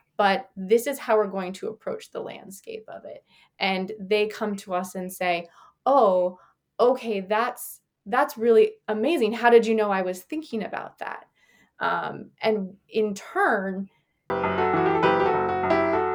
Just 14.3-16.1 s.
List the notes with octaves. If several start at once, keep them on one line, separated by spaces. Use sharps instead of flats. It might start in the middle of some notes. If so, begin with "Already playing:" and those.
Already playing: F#1 G4 B4
F#2
F#4 A4
E3 F#4
G4
A4
F#1 G4 B4
G4
F#4 A4
F#1
F#4
F#2
E4 G4
F#4 A4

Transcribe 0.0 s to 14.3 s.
But this is how we're going to approach the landscape of it. And they come to us and say, oh, okay, that's that's really amazing. How did you know I was thinking about that? Um, and in turn,